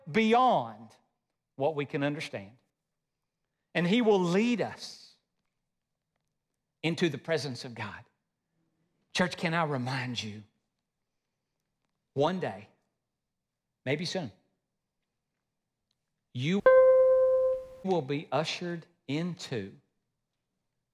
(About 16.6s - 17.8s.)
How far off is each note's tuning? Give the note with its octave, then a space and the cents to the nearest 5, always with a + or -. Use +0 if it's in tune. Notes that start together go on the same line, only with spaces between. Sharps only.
C5 -15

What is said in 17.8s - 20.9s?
will be ushered into